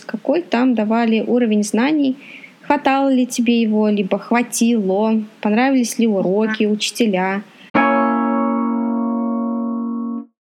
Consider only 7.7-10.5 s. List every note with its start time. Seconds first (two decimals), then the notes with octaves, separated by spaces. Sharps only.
7.75 A#3 C#4 E4 C#5 G#5